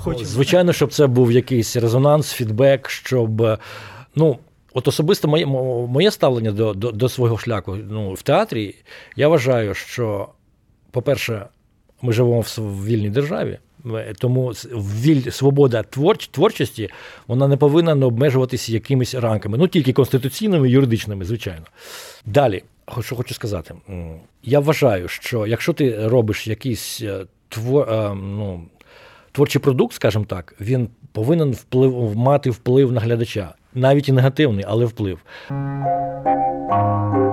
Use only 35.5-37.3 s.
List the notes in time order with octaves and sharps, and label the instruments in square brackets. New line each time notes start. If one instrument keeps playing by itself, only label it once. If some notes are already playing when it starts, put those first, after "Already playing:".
Already playing: [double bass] C#3
[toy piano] C5 F5 G#5
C#4 F4 C5 D#5 G5
[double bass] G#2 [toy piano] C5 F5 A#5 C#6
[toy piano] C#4 G4 C5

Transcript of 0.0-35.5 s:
звичайно, щоб це був якийсь резонанс, фідбек, щоб. ну, От особисто моє моє ставлення до до, до свого шляху ну, в театрі, я вважаю, що, по-перше, ми живемо в вільній державі, тому свобода творч, творчості вона не повинна обмежуватися якимись рамками, ну тільки конституційними, юридичними, звичайно. Далі, що хочу сказати, я вважаю, що якщо ти робиш якийсь е, твор, е, ну, творчий продукт, скажімо так, він повинен вплив, мати вплив на глядача, навіть і негативний, але вплив.